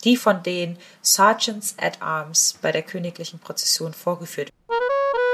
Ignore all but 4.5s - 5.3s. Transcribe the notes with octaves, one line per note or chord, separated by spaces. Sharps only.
A#4
B4
C#5
A#4
B4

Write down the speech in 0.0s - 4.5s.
die von den Sergeants at Arms bei der königlichen Prozession vorgeführt